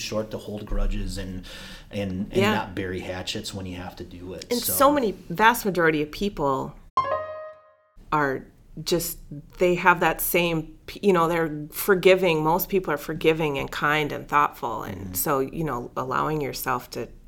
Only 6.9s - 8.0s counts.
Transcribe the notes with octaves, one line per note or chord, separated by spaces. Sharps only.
C6
C#5
D#5